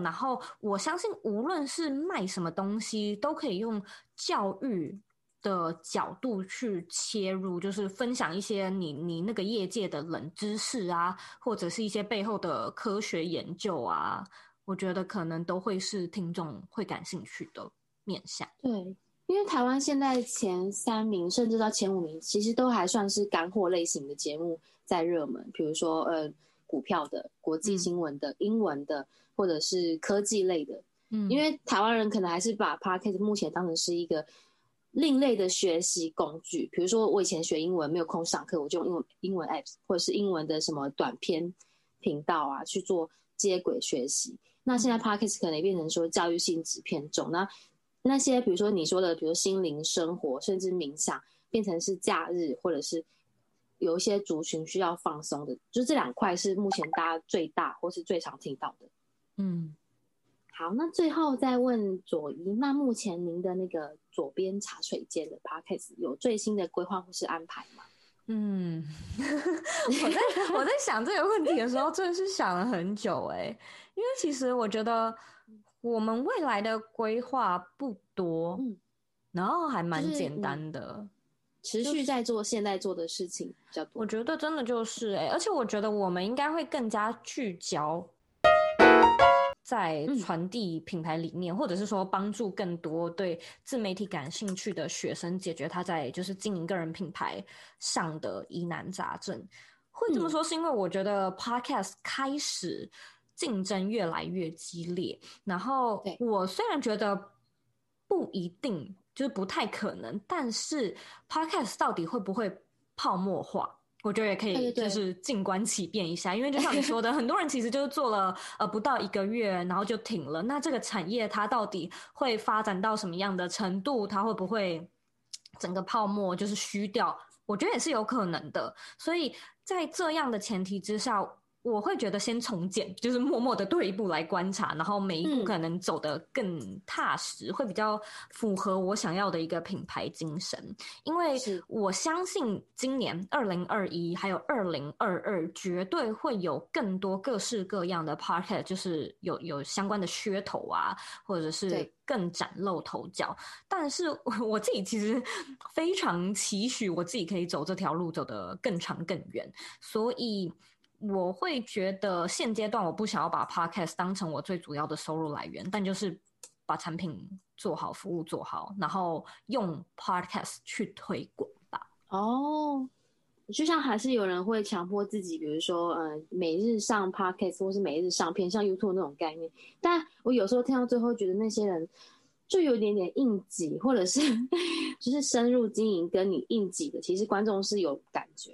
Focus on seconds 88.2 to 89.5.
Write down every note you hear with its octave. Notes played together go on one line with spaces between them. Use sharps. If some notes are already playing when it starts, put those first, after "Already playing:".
D#5 F5
A#3 E4 F#4 G#4 A4 B4
A#5
C#5 F5 B5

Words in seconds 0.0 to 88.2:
然后我相信，无论是卖什么东西，都可以用教育的角度去切入，就是分享一些你你那个业界的冷知识啊，或者是一些背后的科学研究啊。我觉得可能都会是听众会感兴趣的面向。对，因为台湾现在前三名甚至到前五名，其实都还算是干货类型的节目在热门，比如说呃股票的、国际新闻的、嗯、英文的，或者是科技类的。嗯，因为台湾人可能还是把 Podcast 目前当成是一个 另类的学习工具。比如说我以前学英文没有空上课，我就用英文英文 Apps 或者是英文的什么短片 频道啊去做接轨学习。那现在 Podcast 可能也变成说教育性质偏重，那 那些比如说你说的，比如心灵生活，甚至冥想，变成是假日或者是有一些族群需要放松的，就这两块是目前大家最大或是最常听到的。嗯，好，那最后再问左一，那目前您的那个左边茶水间的 Podcast 有最新的规划或是安排吗？嗯，我在我在想这个问题的时候，真的是想了很久哎、欸，因为其实我觉得我们未来的规划不多，嗯，然后还蛮简单的，持续在做现在做的事情比较多。我觉得真的就是哎、欸，而且我觉得我们应该会更加聚焦。